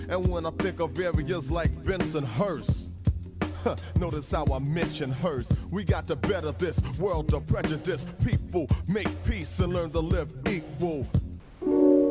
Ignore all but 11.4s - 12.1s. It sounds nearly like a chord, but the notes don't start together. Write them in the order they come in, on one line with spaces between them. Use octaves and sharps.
F#4 D4 A#4 C#5